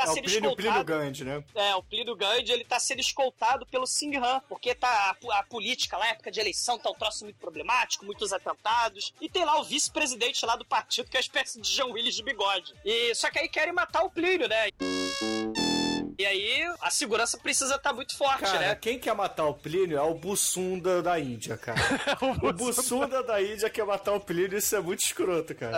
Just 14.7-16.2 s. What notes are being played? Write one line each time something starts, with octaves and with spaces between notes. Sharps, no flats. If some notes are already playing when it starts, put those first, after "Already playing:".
F#2 C#5
A2
E1 A5